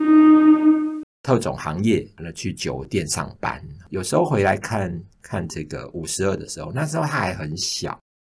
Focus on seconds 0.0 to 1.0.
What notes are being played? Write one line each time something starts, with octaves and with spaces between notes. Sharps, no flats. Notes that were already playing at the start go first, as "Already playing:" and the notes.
Already playing: D#4